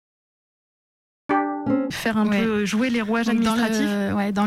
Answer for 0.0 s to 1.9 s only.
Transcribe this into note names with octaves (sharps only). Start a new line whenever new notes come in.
D4 G4
C4 C#4